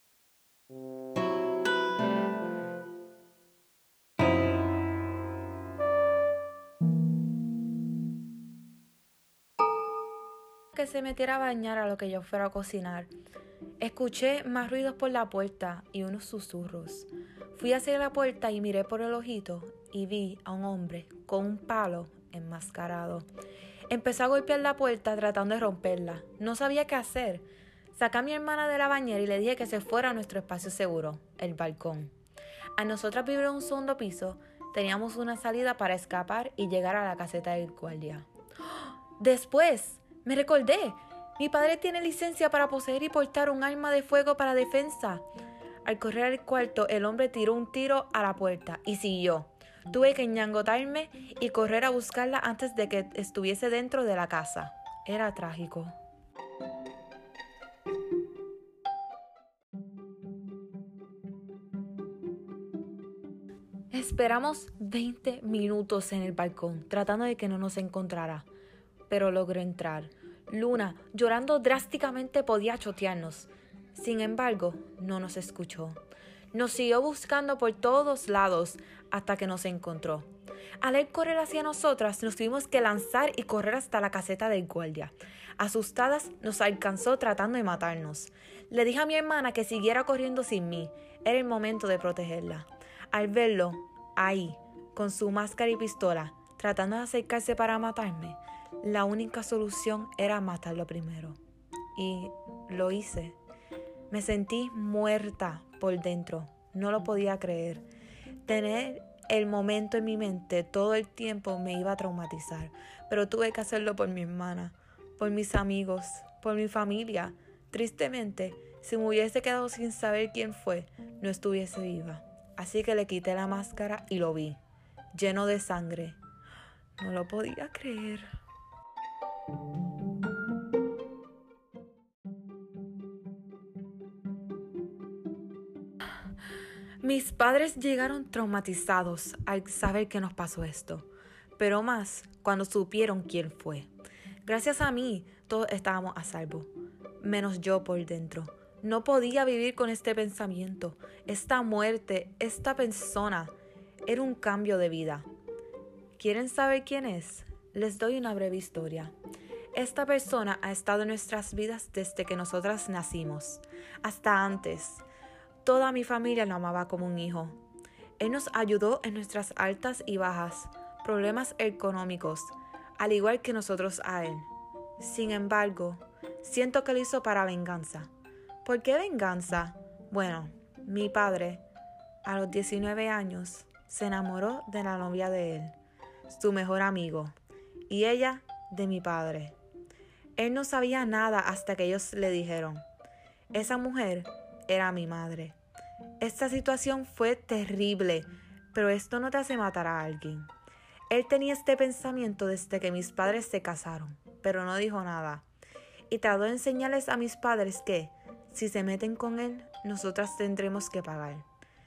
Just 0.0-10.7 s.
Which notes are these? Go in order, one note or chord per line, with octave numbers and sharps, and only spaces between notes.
C3
F#3 E4
B4
C3 G3 A3
F3
F#2 F3 C4 D#4 E4
D5
E3 A#3
A4 G#5 A#5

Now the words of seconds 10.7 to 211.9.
que se metiera a bañar a lo que yo fuera a cocinar. Escuché más ruidos por la puerta y unos susurros. Fui hacia la puerta y miré por el ojito y vi a un hombre con un palo enmascarado. Empezó a golpear la puerta tratando de romperla. No sabía qué hacer. Saqué a mi hermana de la bañera y le dije que se fuera a nuestro espacio seguro, el balcón. A nosotras vivir en un segundo piso teníamos una salida para escapar y llegar a la caseta del guardia. Después, me recordé, mi padre tiene licencia para poseer y portar un arma de fuego para defensa. Al correr al cuarto, el hombre tiró un tiro a la puerta y siguió. Tuve que ñangotarme y correr a buscarla antes de que estuviese dentro de la casa. Era trágico. Esperamos 20 minutos en el balcón, tratando de que no nos encontrara, pero logró entrar. Luna, llorando drásticamente, podía chotearnos. Sin embargo, no nos escuchó. Nos siguió buscando por todos lados hasta que nos encontró. Al él correr hacia nosotras, nos tuvimos que lanzar y correr hasta la caseta del guardia. Asustadas, nos alcanzó tratando de matarnos. Le dije a mi hermana que siguiera corriendo sin mí. Era el momento de protegerla. Al verlo, ahí, con su máscara y pistola, tratando de acercarse para matarme, la única solución era matarlo primero. Y lo hice. Me sentí muerta por dentro. No lo podía creer. Tener el momento en mi mente todo el tiempo me iba a traumatizar, pero tuve que hacerlo por mi hermana, por mis amigos, por mi familia. Tristemente, si me hubiese quedado sin saber quién fue, no estuviese viva. Así que le quité la máscara y lo vi, lleno de sangre. No lo podía creer. Mis padres llegaron traumatizados al saber que nos pasó esto, pero más cuando supieron quién fue. Gracias a mí, todos estábamos a salvo, menos yo por dentro. No podía vivir con este pensamiento. Esta muerte, esta persona, era un cambio de vida. ¿Quieren saber quién es? Les doy una breve historia. Esta persona ha estado en nuestras vidas desde que nosotras nacimos, hasta antes. Toda mi familia lo amaba como un hijo. Él nos ayudó en nuestras altas y bajas, problemas económicos, al igual que nosotros a él. Sin embargo, siento que lo hizo para venganza ¿Por qué venganza? Bueno, mi padre, a los 19 años, se enamoró de la novia de él, su mejor amigo, y ella de mi padre. Él no sabía nada hasta que ellos le dijeron, esa mujer era mi madre. Esta situación fue terrible, pero esto no te hace matar a alguien. Él tenía este pensamiento desde que mis padres se casaron, pero no dijo nada. Y trató de enseñarles a mis padres que, si se meten con él, nosotras tendremos que pagar.